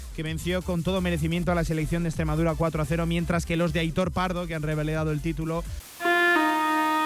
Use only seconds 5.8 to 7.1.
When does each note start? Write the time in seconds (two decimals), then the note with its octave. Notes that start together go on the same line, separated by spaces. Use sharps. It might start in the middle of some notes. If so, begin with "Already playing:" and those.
6.02 F4
6.35 D#4